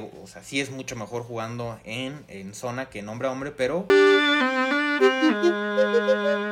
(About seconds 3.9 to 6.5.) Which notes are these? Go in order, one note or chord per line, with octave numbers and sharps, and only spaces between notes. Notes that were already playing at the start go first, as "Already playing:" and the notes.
Already playing: D4 G4
C4
D4
C4 G4
D#4
G#3
F4
C5
A#4
C5
D5